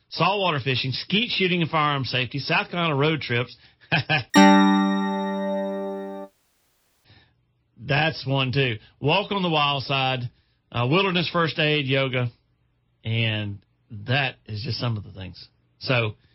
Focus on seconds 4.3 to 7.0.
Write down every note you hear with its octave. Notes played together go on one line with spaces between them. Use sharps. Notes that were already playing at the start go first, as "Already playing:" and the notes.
G3 D4 A#6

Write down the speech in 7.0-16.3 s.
That's one too. Walk on the wild side, uh, wilderness first aid, yoga, and that is just some of the things. So